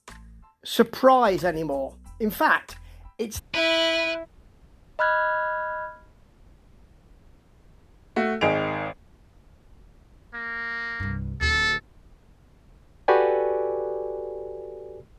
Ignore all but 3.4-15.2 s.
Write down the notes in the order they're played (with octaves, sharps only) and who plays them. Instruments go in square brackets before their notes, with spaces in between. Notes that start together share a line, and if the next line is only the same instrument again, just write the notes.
[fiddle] E4 [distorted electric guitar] B4
[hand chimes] D#5 B5 F6 F#6 G#6
[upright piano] A3 F#4
G#1 D#3 D#4 G#4 D7 F7
[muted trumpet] A#3
[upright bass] C2 G2
[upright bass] D1 D2 [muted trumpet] A4
[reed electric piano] F#4 G4 A4 B4 D5 G#5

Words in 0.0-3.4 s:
surprise anymore. In fact, it's